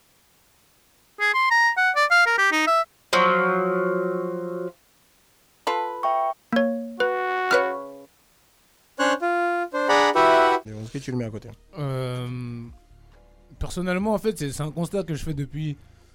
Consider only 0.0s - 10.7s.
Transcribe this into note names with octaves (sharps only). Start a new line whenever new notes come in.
G#4
C6
A#5
F#5
D5
F5
A#4
G4
D#4
E5
F3 F#3
F4 A4 B4
E5 G5 C#6
A#3 C#5
F#4 B4
C#3 B4 C#5 F6 F#6
C#4 D4 C5 C#5 F#6
F4
D4 C5
D4 G#4 D5 F#5 A#5 B5
E4 F#4 G4 B4 E5 F#5